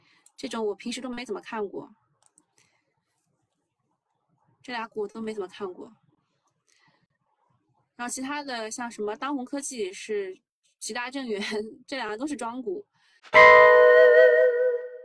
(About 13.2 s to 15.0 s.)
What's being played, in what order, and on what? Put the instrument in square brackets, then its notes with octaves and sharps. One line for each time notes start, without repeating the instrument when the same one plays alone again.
[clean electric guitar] A4 B5 C6 [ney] B4 [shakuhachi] D#5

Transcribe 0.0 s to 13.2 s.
这种，我平时都没怎么看过。这俩股都没怎么看过，然后其他的像什么当红科技是吉大正源，这两个都是庄股，